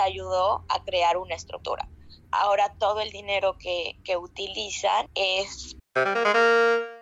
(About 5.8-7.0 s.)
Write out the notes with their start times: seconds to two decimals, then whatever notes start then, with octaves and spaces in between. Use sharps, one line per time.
5.96 C3
6.05 G3
6.15 A#3
6.25 G#3
6.34 A#3